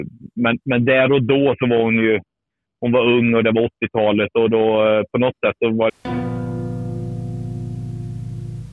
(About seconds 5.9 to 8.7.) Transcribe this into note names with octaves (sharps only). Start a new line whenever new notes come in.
G1 A#2 F3 B3